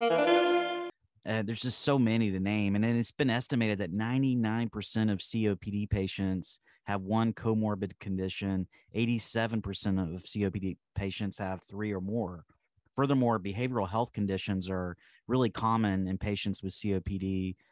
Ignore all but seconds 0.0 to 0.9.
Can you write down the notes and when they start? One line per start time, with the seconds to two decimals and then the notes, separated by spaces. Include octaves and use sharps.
0.01 A#3
0.10 E3
0.18 D4
0.26 F4